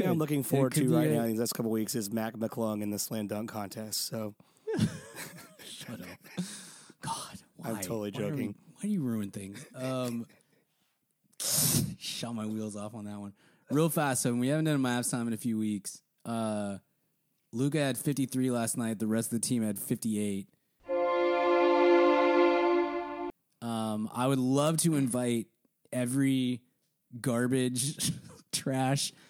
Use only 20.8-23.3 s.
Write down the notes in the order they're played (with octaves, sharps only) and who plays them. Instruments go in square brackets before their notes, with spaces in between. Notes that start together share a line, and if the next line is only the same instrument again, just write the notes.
[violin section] D4 F4 [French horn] C5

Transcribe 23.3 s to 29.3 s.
Um, I would love to invite every garbage, trash,